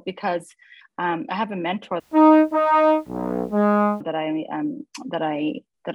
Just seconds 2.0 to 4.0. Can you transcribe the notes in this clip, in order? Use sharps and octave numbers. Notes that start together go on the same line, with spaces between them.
D#4
D#4
B1
G#3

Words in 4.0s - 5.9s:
that I um, that I that